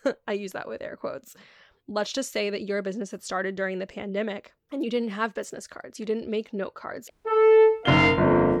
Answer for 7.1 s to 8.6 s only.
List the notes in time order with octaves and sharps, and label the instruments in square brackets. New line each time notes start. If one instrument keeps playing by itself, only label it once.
[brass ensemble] A4
[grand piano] F#1 G7 [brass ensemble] D#4 A#4 F5
[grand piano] G1 [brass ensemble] F2 A#3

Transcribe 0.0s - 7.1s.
I use that with air quotes let's just say that your business had started during the pandemic and you didn't have business cards, you didn't make note cards.